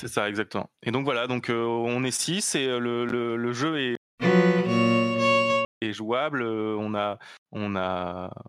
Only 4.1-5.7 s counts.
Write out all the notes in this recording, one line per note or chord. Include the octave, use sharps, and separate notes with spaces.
F3 F#3 B4
A#2 C#5
C#5